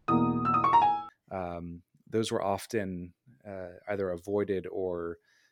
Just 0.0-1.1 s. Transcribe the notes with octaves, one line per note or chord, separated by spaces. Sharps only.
E2 B2 A#3 D#6
E6
D#6
C#6
A#5
G#5